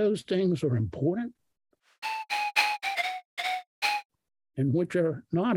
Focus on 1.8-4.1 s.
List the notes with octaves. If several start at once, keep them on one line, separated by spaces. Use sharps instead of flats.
A5
G#5
G#5
G5
F5
F#5
F5
F#5
G#5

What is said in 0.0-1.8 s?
those things are important